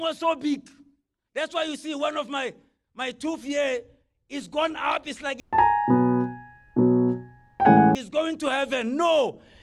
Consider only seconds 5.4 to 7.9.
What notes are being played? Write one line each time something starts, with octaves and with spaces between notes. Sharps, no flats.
A5
G#5 A#5
B2 F#3 B3
B2 F#3 B3
G5
A2 E3 G#3 C#4 F#5 G#5
F#5